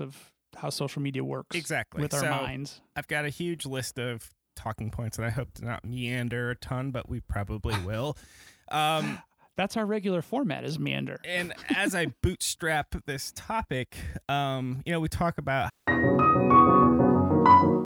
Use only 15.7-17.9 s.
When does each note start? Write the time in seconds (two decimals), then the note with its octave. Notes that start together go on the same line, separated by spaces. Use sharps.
15.87 E2 A#6
16.03 C#3 F#3 B3
16.19 E2 D#6
16.35 C#3 F#3 B3
16.50 E2 C#6
16.66 C#3 F#3 B3
16.82 E2
16.99 C#3 F#3 B3
17.14 F#2
17.30 D#3 F#3 A#3
17.46 F#2 B5
17.62 D#3 F#3 A#3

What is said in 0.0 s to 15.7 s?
of how social media works Exactly. with our So- minds. I've got a huge list of talking points, and I hope to not meander a ton, but we probably will. Um, That's our regular format is meander. and as I bootstrap this topic, um, you know, we talk about